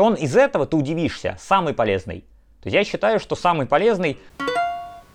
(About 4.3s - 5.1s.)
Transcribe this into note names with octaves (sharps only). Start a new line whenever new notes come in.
C#4
B4
F5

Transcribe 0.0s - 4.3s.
он из этого, ты удивишься, самый полезный. То есть я считаю, что самый полезный,